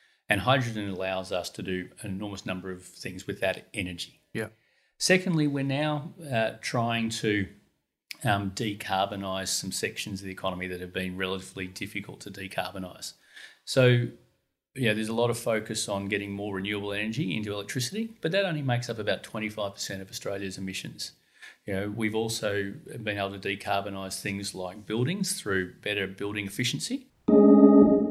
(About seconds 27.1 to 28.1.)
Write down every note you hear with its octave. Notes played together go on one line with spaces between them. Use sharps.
G#3 A3 C#4 D4 G#4 D#5